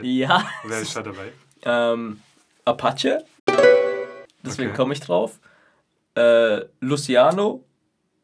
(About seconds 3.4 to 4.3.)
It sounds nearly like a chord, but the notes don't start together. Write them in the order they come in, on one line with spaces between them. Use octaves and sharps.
G4 E5 C#5 B4